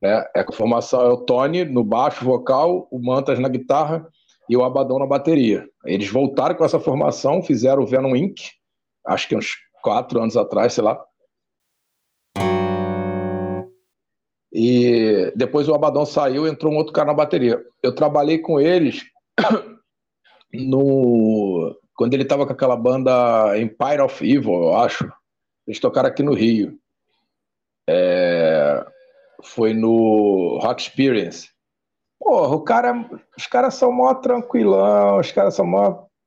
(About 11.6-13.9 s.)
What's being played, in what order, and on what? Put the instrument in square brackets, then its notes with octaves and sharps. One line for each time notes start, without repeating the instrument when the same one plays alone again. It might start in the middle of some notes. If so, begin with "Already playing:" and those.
[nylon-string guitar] G2 F#3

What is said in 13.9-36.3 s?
E depois o Abaddon saiu e entrou um outro cara na bateria. Eu trabalhei com eles no quando ele estava com aquela banda Empire of Evil, eu acho. Eles tocaram aqui no Rio. É... Foi no Rock Experience. Porra, o cara, os caras são mó tranquilão, os caras são mó